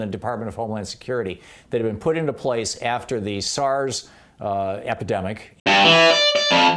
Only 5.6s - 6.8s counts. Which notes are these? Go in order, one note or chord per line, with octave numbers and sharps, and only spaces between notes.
G2
E3
D5
D5
F2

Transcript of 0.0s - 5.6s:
Department of Homeland Security, that had been put into place after the SARS uh, epidemic